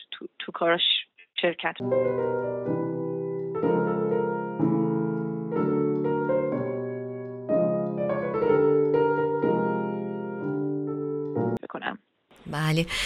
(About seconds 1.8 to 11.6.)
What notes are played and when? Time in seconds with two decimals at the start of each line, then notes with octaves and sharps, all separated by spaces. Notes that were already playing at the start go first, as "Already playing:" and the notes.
Already playing: B2 G3
1.91 C5
2.04 B4
2.18 A#4
2.42 D5
2.65 C3 E3 G3 B4
3.55 A4
3.63 C#3 F3 G#3 A#4
3.87 A4
4.11 A#4
4.59 C#3 E3 A3
5.52 A#4
5.56 D3 F#3 A3 A4
6.04 A#4
6.29 C5
6.52 B2 G3 C#5
7.49 C#3 F3 G#3 D#5
7.98 D5
8.09 C#5
8.22 B4
8.34 A4
8.42 A#4
8.46 D3 G3 A4
8.94 A#4
9.18 A#4
9.42 C3 F3 G#3 A#4
10.40 D3 G3
10.87 A4
11.35 A#2 F#3 A3 A#4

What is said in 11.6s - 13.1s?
بکنم. بله.